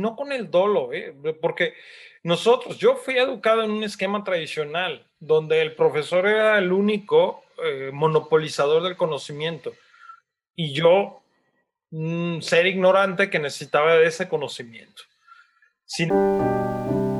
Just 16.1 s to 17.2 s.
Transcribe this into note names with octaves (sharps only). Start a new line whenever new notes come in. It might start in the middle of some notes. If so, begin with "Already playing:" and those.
Already playing: G3 D4 G4
B2 G3 D4 G4
C3 G3 D4 G4